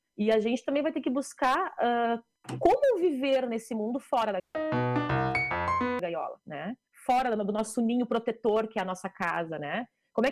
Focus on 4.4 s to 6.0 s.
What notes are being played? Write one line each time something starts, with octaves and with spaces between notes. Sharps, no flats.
D#4
B2
D4
C2
C#7
F2
C6
B3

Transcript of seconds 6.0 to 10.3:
gaiola, né, fora do nosso ninho protetor, que é a nossa casa, né, como é